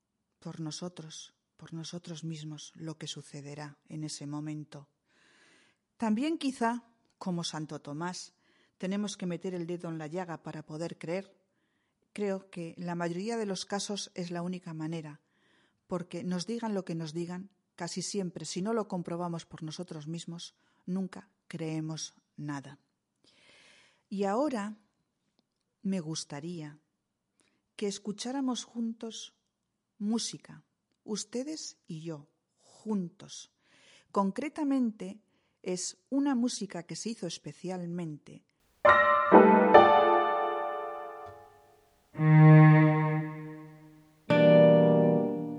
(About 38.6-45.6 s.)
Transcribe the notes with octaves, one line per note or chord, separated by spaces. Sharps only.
D5 C6 D6 E6 F6 A#6
G3 A3 A#3 D#4 A4 B4
F4 G#4 A4 D5 F#5 G5
D#3
B2 E3 G3 A#3 D4 D5